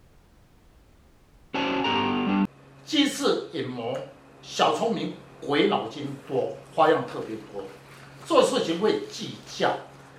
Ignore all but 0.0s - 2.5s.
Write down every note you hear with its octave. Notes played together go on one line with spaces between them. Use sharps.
C#4 F#4 C5 D5 G#5 A5
B3 G4 A4 A#5
G3 D4